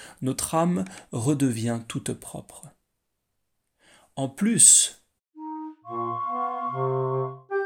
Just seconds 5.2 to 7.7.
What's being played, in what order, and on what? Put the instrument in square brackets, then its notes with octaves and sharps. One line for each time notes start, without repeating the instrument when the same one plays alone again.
[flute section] D#4
[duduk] A#2 [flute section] F5 C6 C#6
[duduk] B3
C3
[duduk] G4 [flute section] G6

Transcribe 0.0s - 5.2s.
Notre âme redevient toute propre en plus